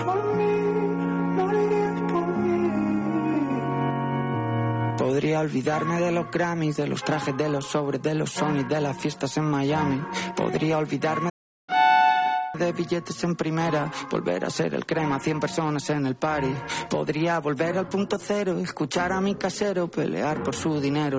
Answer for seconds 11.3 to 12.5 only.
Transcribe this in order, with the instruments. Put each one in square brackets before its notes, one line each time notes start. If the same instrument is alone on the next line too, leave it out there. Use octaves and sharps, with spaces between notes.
[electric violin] F#5 A5